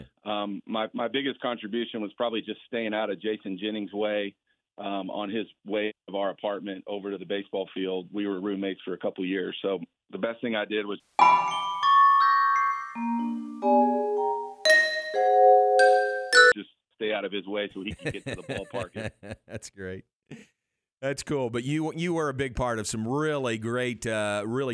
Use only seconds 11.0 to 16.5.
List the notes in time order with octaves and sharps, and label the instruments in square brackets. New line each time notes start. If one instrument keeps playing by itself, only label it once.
[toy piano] G#5 B5 [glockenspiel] D6 C#7
[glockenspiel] C#7 G7
C#6 D6 A6
E6 G6 A#6
C7
[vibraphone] A#3
D4
B3 G4 D5 G#5
G#4
G5 A#5
[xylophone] D#5 A#6
[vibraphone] G#4 C5 F#5
[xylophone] G6
[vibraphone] A4 B4 [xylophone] E6 F#6 A6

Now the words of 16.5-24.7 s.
just stay out of his way so he could get to the ballpark. That's great. That's cool, but you you were a big part of some really great, uh, really